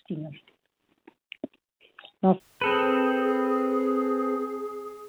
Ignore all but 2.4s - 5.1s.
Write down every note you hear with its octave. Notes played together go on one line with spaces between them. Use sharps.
C4 G#4 A4 B4